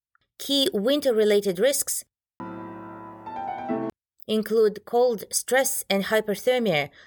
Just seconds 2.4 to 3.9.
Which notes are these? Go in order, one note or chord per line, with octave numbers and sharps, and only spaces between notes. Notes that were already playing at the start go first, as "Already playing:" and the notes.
Already playing: B1 A2 F#3 C4 A5 B5
A5
G5
F#5
G5
C3 E3 A3 E5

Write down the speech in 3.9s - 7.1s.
include cold stress and hyperthermia